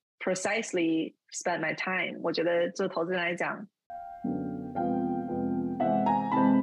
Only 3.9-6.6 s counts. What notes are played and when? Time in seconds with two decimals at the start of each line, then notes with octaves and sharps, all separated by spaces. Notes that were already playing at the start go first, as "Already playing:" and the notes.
Already playing: F5 G5
4.24 F#2 D3 F#3 B3 D4
4.75 F2 C3 F3 G#3 B3 F5 G5
5.28 F2 C3 F3 G#3 B3
5.80 C3 E3 G#3 C4 E5 F#5
6.06 G#5 A#5
6.32 C3 E3 G#3 C4 A5 B5